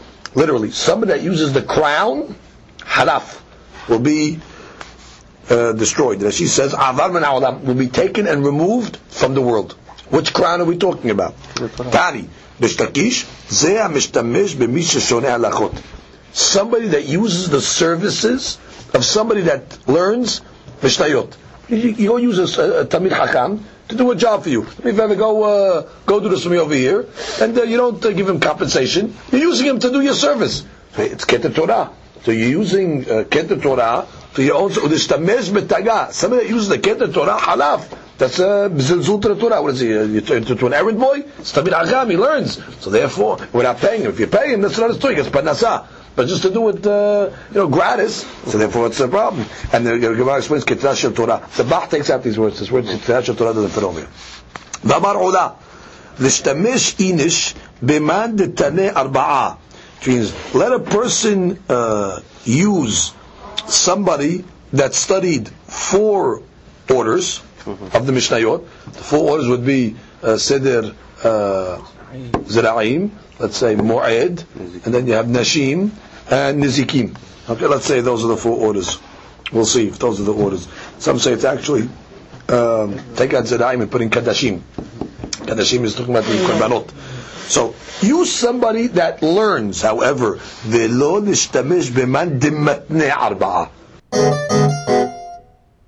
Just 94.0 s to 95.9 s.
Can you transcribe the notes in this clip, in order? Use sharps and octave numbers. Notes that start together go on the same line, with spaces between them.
D3 G#3 B3 D#5
D5
D3 G#3 B3 D#5
F5
B2 G#3 B3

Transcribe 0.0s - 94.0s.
Literally, somebody that uses the crown, halaf, will be uh, destroyed. she says, Avar min ha'olam, will be taken and removed from the world. Which crown are we talking about? Tani. Somebody that uses the services of somebody that learns Mishnayot. You, go use a, a Tamid Hakam to do a job for you. If you ever go uh, go do for me over here, and uh, you don't uh, give him compensation, you're using him to do your service. It's Keter Torah. So you're using uh, Keter Torah for your own. Udishtamesh betaga. Somebody that uses the Keter Torah halaf. That's a bzilzul to the Torah. What is he? You turn to an errand boy? It's Hakam. He learns. So therefore, we're not paying him. If you pay him, that's not his story. It's panasa. But just to do it, uh, you know, gratis, so therefore it's a problem. And the Gemara explains Ketra Torah. The Bach takes out these words. This word Ketra Torah doesn't fit over here. Ola, l'shtamesh inish b'man detane arba'a. Which means, let a person uh, use somebody that studied four orders of the Mishnayot. The four orders would be uh, Seder uh, Zira'im, let's say Mu'ed, and then you have Nashim and Nizikim. Okay, let's say those are the four orders. We'll see if those are the orders. Some say it's actually um, take out Zira'im and put in Kadashim. Kadashim is talking about the Korbanot. So use somebody that learns, however, velo nishtamish b'man dimatne arba'a.